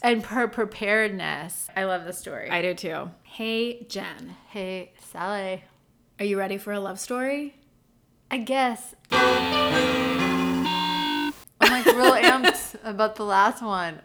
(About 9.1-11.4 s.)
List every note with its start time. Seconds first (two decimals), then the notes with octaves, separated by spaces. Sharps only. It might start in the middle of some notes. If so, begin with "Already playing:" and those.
9.12 A#3 C4 F#4 A4 B4
9.52 D5
9.70 D#3 A#3
10.19 F3
10.65 D4 A#5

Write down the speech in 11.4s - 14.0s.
I'm like real amped about the last one.